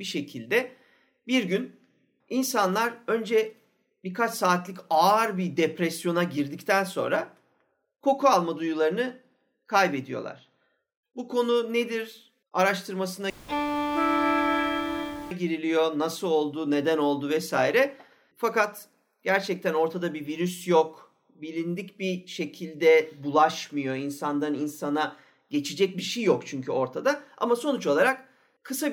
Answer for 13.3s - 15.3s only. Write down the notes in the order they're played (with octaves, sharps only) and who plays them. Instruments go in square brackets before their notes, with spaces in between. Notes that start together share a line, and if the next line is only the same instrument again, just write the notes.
[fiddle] D4
[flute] E4